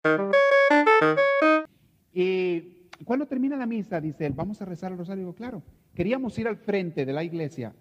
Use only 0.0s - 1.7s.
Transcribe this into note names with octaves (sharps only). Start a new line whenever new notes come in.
D#3
G3
C#5
C#5
D4
A4
D#3
C#5
D#4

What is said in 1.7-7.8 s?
Y cuando termina la misa, dice él, vamos a rezar el rosario. Digo, claro. Queríamos ir al frente de la iglesia.